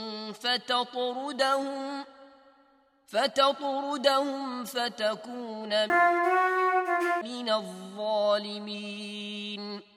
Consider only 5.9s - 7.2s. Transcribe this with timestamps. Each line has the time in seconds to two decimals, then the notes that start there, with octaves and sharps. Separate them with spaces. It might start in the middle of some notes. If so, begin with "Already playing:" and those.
Already playing: F4
6.24 F#4
6.86 F4
7.00 F4